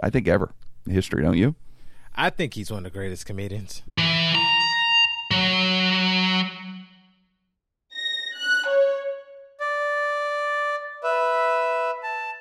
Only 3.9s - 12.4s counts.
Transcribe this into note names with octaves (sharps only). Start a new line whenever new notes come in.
E3
A#5
F#3
A#6
F#6
C#5
D5
B4 E5
A5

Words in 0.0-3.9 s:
I think ever in history. Don't you? I think he's one of the greatest comedians.